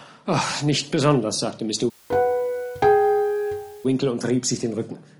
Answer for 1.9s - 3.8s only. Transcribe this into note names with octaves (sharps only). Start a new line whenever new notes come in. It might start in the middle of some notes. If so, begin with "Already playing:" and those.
B4 F#5
G#4 G5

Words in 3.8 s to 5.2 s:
Winkle und rieb sich den Rücken.